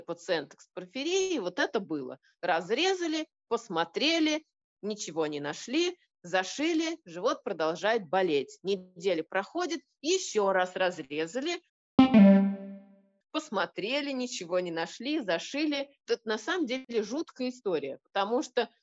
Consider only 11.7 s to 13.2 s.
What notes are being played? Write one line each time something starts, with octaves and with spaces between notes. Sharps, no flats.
C4
A3
G3